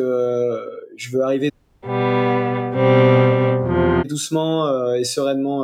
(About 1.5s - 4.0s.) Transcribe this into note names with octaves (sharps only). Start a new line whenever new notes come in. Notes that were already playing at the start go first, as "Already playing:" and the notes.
B2 G3 B3
B2 G3 C4
E2 C3 F3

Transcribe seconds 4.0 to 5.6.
doucement euh, et sereinement